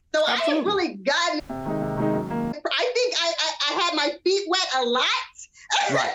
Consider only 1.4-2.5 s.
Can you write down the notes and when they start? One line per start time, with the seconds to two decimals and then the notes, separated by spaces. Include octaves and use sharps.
1.49 C3
1.65 D#3 G#3 D#4
1.82 C3
1.97 D#3 G#3 D#4
2.13 F#2
2.29 D#3 A#3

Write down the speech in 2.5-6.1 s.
I think I, I, I had my feet wet a lot. Right.